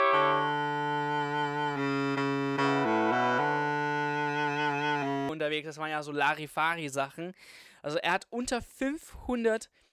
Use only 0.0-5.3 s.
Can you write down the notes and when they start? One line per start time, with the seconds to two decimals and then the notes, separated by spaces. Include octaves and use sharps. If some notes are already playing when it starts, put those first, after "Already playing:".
Already playing: E4 G4 C#5
0.13 D3
1.76 C#3
2.17 C#3
2.58 C#3 C#4 E4 B4 F#5
2.85 A2
3.12 B2
3.39 D3
5.02 C#3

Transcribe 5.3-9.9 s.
unterwegs. Das waren ja so Larifari-Sachen. Also, er hat unter 500